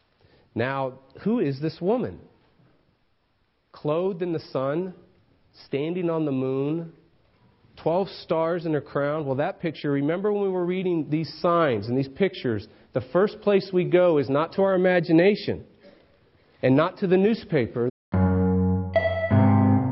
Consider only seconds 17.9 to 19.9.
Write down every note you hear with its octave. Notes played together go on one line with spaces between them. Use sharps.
F#2
E5
G#2 C3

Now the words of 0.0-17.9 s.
Now, who is this woman? Clothed in the sun, standing on the moon, 12 stars in her crown. Well, that picture, remember when we were reading these signs and these pictures, the first place we go is not to our imagination and not to the newspaper.